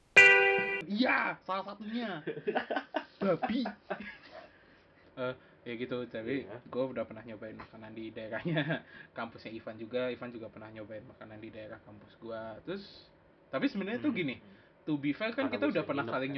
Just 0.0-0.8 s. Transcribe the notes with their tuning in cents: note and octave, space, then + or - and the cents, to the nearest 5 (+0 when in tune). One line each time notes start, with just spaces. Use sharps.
G4 +0 B4 +0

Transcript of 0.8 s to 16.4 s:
Iya salah satunya. Babi. Eh ya gitu tapi Iya. gue udah pernah nyobain makanan di daerahnya kampusnya Ivan juga Ivan juga pernah nyobain makanan di daerah kampus gua terus tapi sebenarnya tuh Hmm. gini to be fair kan Mana kita udah pernah saling kan?